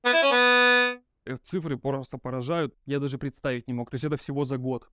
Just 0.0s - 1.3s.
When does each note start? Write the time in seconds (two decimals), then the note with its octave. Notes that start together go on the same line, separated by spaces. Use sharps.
0.05 B3
0.13 E4
0.23 C#4
0.32 B3